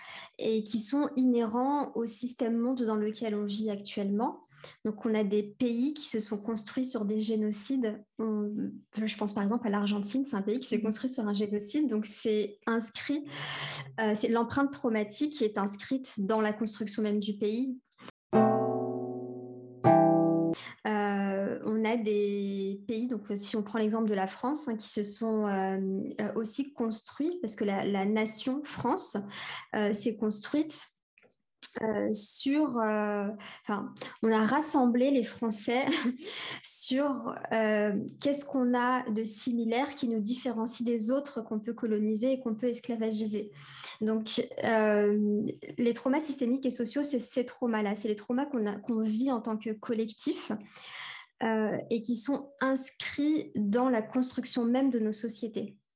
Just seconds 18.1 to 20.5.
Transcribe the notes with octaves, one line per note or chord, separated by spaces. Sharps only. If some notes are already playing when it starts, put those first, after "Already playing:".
B2 A3 C4 F#4
E3 G3 D4 G4